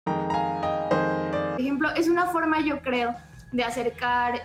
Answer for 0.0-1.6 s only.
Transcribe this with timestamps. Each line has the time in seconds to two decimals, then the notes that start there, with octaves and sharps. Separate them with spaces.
0.06 F2 D#3 G#3 G5 A#5
0.30 A#5
0.34 F5 G#5
0.63 D#5 G5
0.91 F2 D#3 G#3 C5 D#5
1.33 D5